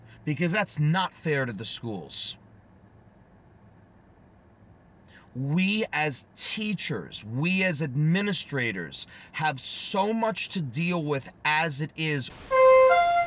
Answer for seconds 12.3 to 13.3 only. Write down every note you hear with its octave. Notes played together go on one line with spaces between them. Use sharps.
C5
F5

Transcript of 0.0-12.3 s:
because that's not fair to the schools. We as teachers, we as administrators have so much to deal with as it is